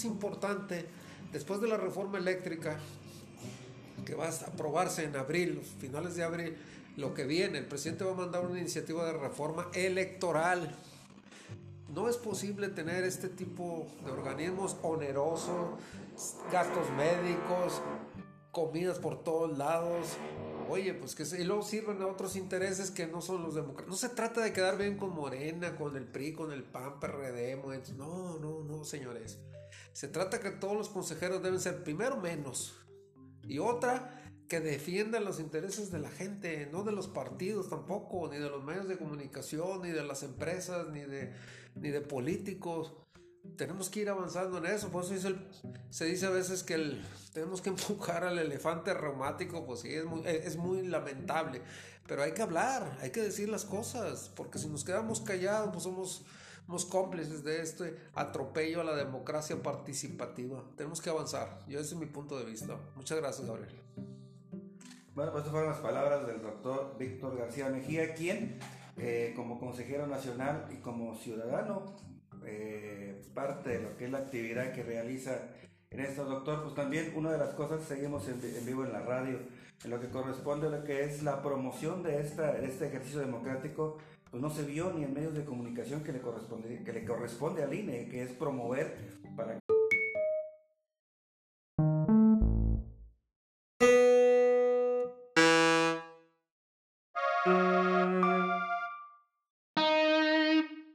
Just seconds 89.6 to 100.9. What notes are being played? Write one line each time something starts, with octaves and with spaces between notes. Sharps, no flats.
A4
C#7
D#5
D#3
A3
A1
B3
E3
C#5 D#5 F5
F#3
F5 D6
D#4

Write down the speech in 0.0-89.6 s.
importante, después de la reforma eléctrica, que va a aprobarse en abril, finales de abril, lo que viene, el presidente va a mandar una iniciativa de reforma electoral no es posible tener este tipo de organismos onerosos, gastos médicos, comidas por todos lados. Oye, pues que se, y luego sirven a otros intereses que no son los democráticos. No se trata de quedar bien con Morena, con el PRI, con el PAN, PRD, no, no, no, señores. Se trata que todos los consejeros deben ser primero menos y otra que defiendan los intereses de la gente, no de los partidos tampoco, ni de los medios de comunicación, ni de las empresas, ni de, ni de políticos. Tenemos que ir avanzando en eso, por eso se dice a veces que tenemos que empujar al elefante reumático, pues sí, es muy, es muy lamentable, pero hay que hablar, hay que decir las cosas, porque si nos quedamos callados, pues somos, somos cómplices de este atropello a la democracia participativa. Tenemos que avanzar, yo ese es mi punto de vista. Muchas gracias, Gabriel. Bueno, pues estas fueron las palabras del doctor Víctor García Mejía, quien eh, como consejero nacional y como ciudadano, eh, parte de lo que es la actividad que realiza en esto, doctor, pues también una de las cosas, seguimos en, vivo en la radio, en lo que corresponde a lo que es la promoción de, esta, de este ejercicio democrático, pues no se vio ni en medios de comunicación que le, corresponde, que le corresponde al INE, que es promover para